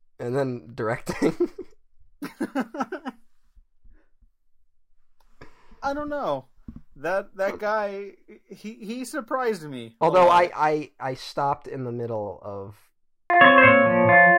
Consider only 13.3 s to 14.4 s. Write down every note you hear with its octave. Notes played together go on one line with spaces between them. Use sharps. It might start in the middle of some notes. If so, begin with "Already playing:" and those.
Already playing: F4
C4 C#5
C5
A#2 C#5
F3
F4